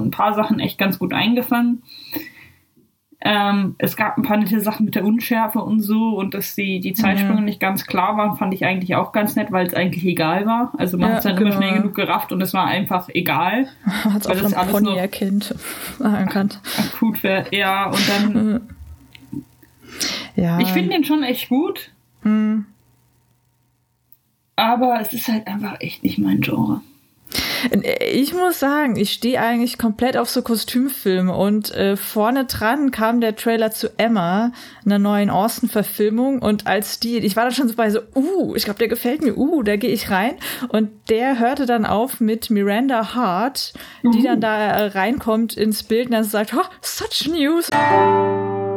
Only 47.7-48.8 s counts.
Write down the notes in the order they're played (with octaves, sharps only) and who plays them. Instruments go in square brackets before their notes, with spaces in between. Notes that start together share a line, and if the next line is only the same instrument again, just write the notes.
[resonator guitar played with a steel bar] A2 D4
[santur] G3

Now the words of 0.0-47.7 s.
Und ein paar Sachen echt ganz gut eingefangen. Ähm, es gab ein paar nette Sachen mit der Unschärfe und so und dass die, die Zeitsprünge mhm. nicht ganz klar waren, fand ich eigentlich auch ganz nett, weil es eigentlich egal war. Also man ja, hat es dann genau. immer schnell genug gerafft und es war einfach egal. Hat es auch das alles Pony erkennt, erkannt. Akut wäre, ja, und dann. ja. Ich finde den schon echt gut. Mhm. Aber es ist halt einfach echt nicht mein Genre. Ich muss sagen, ich stehe eigentlich komplett auf so Kostümfilme und äh, vorne dran kam der Trailer zu Emma, einer neuen Austin-Verfilmung und als die, ich war da schon so bei so, uh, ich glaube, der gefällt mir, uh, da gehe ich rein. Und der hörte dann auf mit Miranda Hart, die uh. dann da äh, reinkommt ins Bild und dann sagt, oh, such news.